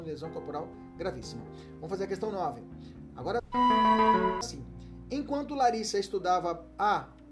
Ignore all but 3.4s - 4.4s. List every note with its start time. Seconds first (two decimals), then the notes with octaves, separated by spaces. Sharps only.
3.54 B3 B5
3.70 A3
3.85 A3
3.99 A3
4.14 F#3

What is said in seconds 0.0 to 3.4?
de lesão corporal gravíssima. Vamos fazer a questão 9. Agora